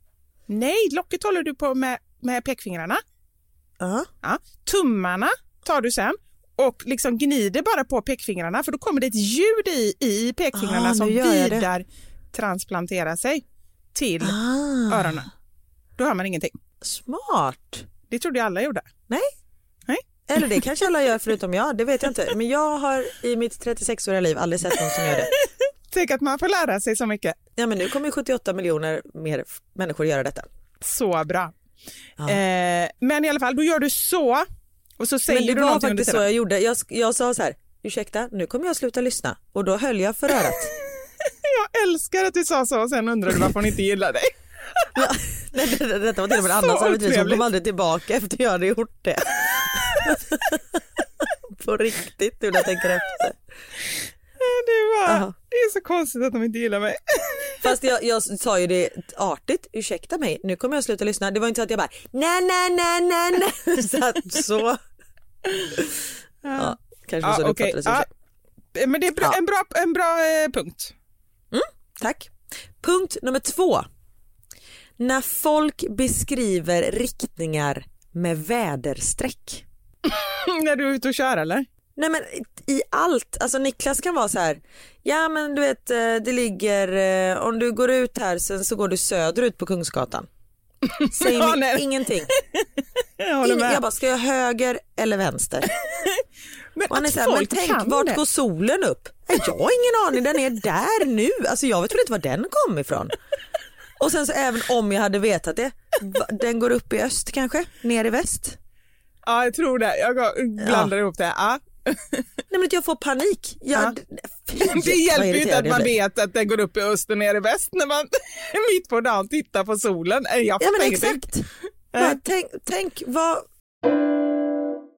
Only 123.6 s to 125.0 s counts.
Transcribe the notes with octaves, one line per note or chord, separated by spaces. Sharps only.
C4 D4 E4 B4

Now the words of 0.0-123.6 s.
Nej, locket håller du på med, med pekfingrarna. Ja. Ja. Tummarna tar du sen och liksom gnider bara på pekfingrarna för då kommer det ett ljud i, i pekfingrarna Ah, som vidare transplanterar sig till Ah, öronen. Då hör man ingenting. smart. Det trodde jag alla gjorde. Nej. Nej. Eller det kanske alla gör förutom jag, det vet jag inte. Men jag har i mitt 36-åriga liv aldrig sett någon som gör det. Tänk att man får lära sig så mycket. Ja men nu kommer ju 78 miljoner mer människor göra detta. Så bra. Ja. Eh, men i alla fall, då gör du så och så säger Men det du var faktiskt så jag gjorde. Jag, jag sa så här, ursäkta nu kommer jag sluta lyssna och då höll jag för örat. Jag älskar att du sa så och sen undrar du varför hon inte gillar dig. Ja, nej, det- det- Detta var till och med annan servitris, hon kom aldrig tillbaka efter jag hade gjort det. På riktigt nu när jag tänker efter. Det, var, Aha. det är så konstigt att de inte gillar mig. Fast jag, jag sa ju det artigt, ursäkta mig, nu kommer jag sluta lyssna. Det var inte så att jag bara nej nej nej nej nej. Så, att, så. Ja, kanske så det i och Ja. för sig. Men det är bra, Ja. en bra, en bra eh, punkt. Tack. Punkt nummer två. När folk beskriver riktningar med väderstreck. När du är ute och kör eller? Nej men i allt, alltså Niklas kan vara så här, ja men du vet eh, det ligger, eh, om du går ut här sen så går du söderut på Kungsgatan. Säger Ja, nej. ingenting. Jag med. jag bara, ska jag höger eller vänster? men Och han är så här, men tänk vart det. går solen upp? Nej, Jag har ingen aning, den är där nu. Alltså jag vet väl inte var den kom ifrån. Och sen så även om jag hade vetat det, den går upp i öst kanske, ner i väst. Ja, jag tror det. Jag blandar ihop det. Ja. Nej men jag får panik. Jag, Ja. Fy, Det hjälper ju inte att jag man vet att den går upp i öst och ner i väst när man mitt på dagen tittar på solen. Jag Ja men exakt. Bara, tänk, tänk var,